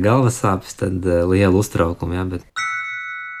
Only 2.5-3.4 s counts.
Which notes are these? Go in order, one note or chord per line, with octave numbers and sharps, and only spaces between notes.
E6 F#6 B6 C#7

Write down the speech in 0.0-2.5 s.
galvas sāpes, tad uh, liela uztraukuma. Ja, bet,